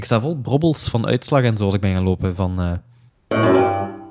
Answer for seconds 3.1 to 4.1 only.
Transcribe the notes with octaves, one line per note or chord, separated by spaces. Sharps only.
A2
F#2
G2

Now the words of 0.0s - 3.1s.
Ik sta vol brobbels van uitslag en zo als ik ben gaan lopen van, eh,